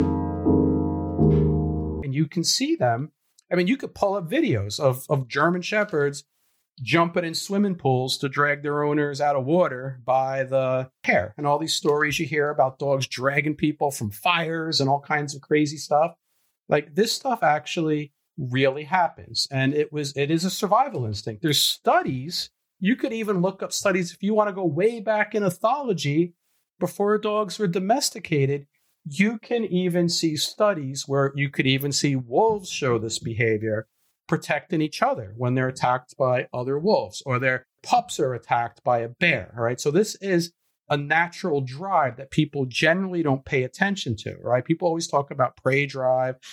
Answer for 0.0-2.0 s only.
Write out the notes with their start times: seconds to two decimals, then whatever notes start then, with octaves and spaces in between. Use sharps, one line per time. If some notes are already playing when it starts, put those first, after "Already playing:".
Already playing: F2 D#3 G#3
0.45 F2 D#3 G#3
1.18 D#2 D#3 G#3